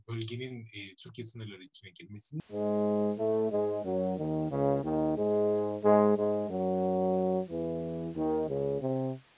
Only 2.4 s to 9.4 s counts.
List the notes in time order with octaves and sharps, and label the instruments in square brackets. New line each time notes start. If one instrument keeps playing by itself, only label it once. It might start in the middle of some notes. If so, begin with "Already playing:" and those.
[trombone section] G#2 G#3
A2 A3
G#2 G#3
F#2 F#3
D#2 D#3
C#2 C#3
D#2 D#3
G#2 G#3
G#2 G#3
G#2 G#3
F#2 F#3
E2 E3
D#2 D#3
C#2 C#3
C3